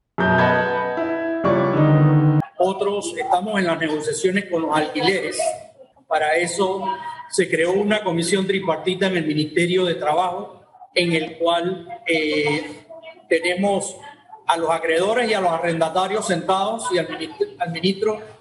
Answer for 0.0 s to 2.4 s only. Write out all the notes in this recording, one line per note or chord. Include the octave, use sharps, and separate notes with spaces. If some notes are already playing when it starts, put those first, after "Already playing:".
F#2 B2 G6
B4 D#5 F#5 A5 B5 G#6
E4
C#2 G3 C#5 D5 C#6
D3 D#3 B3 D#4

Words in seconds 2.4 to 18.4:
Otros estamos en las negociaciones con los alquileres. Para eso se creó una comisión tripartita en el Ministerio de Trabajo en el cual eh, tenemos a los acreedores y a los arrendatarios sentados y al ministro,